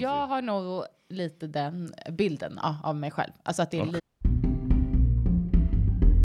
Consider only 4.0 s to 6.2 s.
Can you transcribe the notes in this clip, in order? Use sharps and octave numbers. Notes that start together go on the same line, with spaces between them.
B2
C3
C3
A#1
F3
E3
G1
F2
E1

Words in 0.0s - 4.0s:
jag har nog lite den bilden ja, av mig själv. Alltså att det är Okej.